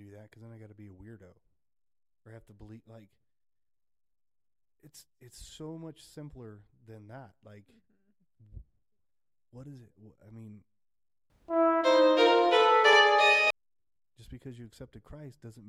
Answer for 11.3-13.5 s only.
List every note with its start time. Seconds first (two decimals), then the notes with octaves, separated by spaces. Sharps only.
11.50 E4
11.84 D#4 C5
12.17 F4 A#4
12.51 A4 B4
12.84 G#4 D5
13.19 D#5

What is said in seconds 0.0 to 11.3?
to do that because then I got to be a weirdo or have to believe like it's it's so much simpler than that like Mhm. what is it i mean